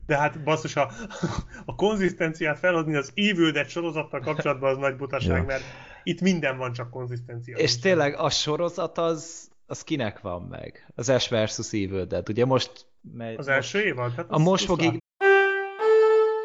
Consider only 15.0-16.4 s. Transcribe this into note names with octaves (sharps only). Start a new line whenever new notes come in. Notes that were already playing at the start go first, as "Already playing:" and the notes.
G4
A4